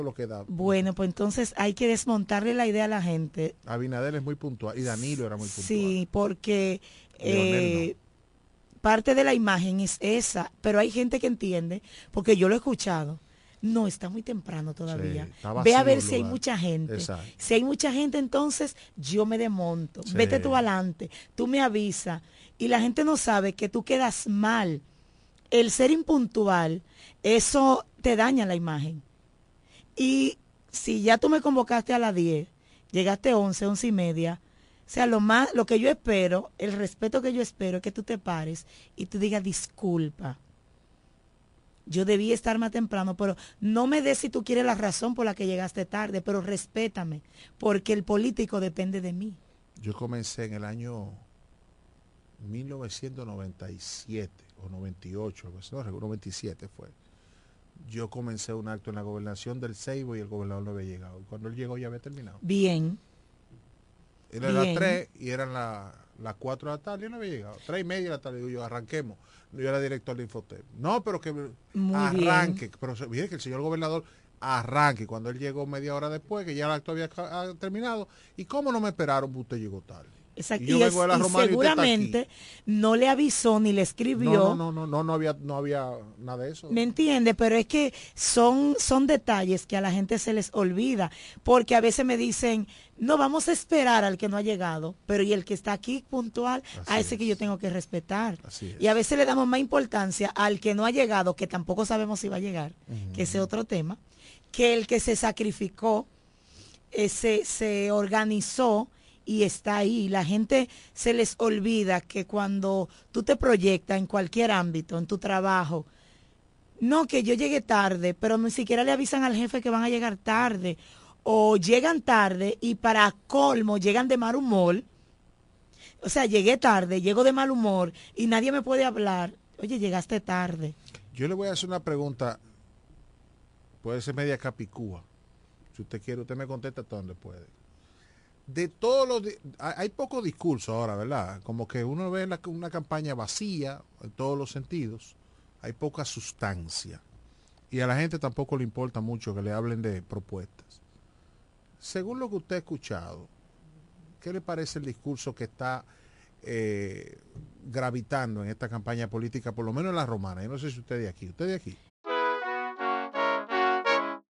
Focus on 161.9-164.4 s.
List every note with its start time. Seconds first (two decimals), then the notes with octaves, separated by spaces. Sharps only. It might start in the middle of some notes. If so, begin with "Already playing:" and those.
162.06 B3 E4 G#4 B4
162.42 B3 F#4
162.78 A#3 C#4 F#4
163.14 G#3 C#4 E4 A#4 C#5
163.49 A#3 C#4 F#4
163.85 G#3 C#4 E4 A#4 C#5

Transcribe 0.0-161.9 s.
lo que da. Bueno, pues entonces hay que desmontarle la idea a la gente. Abinader es muy puntual y Danilo era muy puntual. Sí, porque parte de la imagen es esa, pero hay gente que entiende, porque yo lo he escuchado. No, está muy temprano todavía. Ve a ver si hay mucha gente. Si hay mucha gente, entonces yo me desmonto. Vete tú adelante. Tú me avisas. Y la gente no sabe que tú quedas mal. El ser impuntual, eso te daña la imagen. Y si ya tú me convocaste a las 10, llegaste 11, 11 y media, O sea, lo más, lo que yo espero, el respeto que yo espero es que tú te pares y tú digas disculpa. Yo debí estar más temprano, pero no me des si tú quieres la razón por la que llegaste tarde, pero respétame, porque el político depende de mí. Yo comencé en el año 1997 o 98, no, 97 fue. Yo comencé un acto en la gobernación del Ceibo y el gobernador no había llegado. Cuando él llegó ya había terminado. Bien. Era las 3 y eran las las 4 de la tarde y no había llegado. 3 y media de la tarde, digo yo, arranquemos. Yo era director de Infotep. No, pero que arranque. Pero mire que el señor gobernador arranque. Cuando él llegó media hora después, que ya el acto había terminado. ¿Y cómo no me esperaron? Usted llegó tarde. Exacto. Y, seguramente no le avisó ni le escribió. No, no, no, no, no, había, no había nada de eso. ¿Me entiende? Pero es que son, son detalles que a la gente se les olvida. Porque a veces me dicen, no, vamos a esperar al que no ha llegado. Pero y el que está aquí puntual, a ese que yo tengo que respetar. Y a veces le damos más importancia al que no ha llegado, que tampoco sabemos si va a llegar, que ese es otro tema, que el que se sacrificó, eh, se organizó y está ahí. La gente se les olvida que cuando tú te proyectas en cualquier ámbito, en tu trabajo, no que yo llegue tarde, pero ni siquiera le avisan al jefe que van a llegar tarde, o llegan tarde y para colmo llegan de mal humor. O sea, llegué tarde, llego de mal humor y nadie me puede hablar. Oye, llegaste tarde. Yo le voy a hacer una pregunta, puede ser media capicúa. Si usted quiere, usted me contesta donde puede de todos los... Hay poco discurso ahora, ¿verdad? Como que uno ve una campaña vacía en todos los sentidos. Hay poca sustancia. Y a la gente tampoco le importa mucho que le hablen de propuestas. Según lo que usted ha escuchado, ¿qué le parece el discurso que está eh, gravitando en esta campaña política, por lo menos en la romana? Yo no sé si usted de aquí. ¿Usted de aquí?